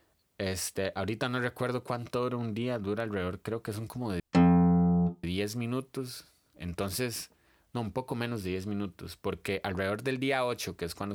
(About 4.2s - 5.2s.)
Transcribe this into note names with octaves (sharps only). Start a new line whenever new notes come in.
F2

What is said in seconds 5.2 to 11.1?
10 minutos. Entonces, no, un poco menos de 10 minutos, porque alrededor del día 8, que es cuando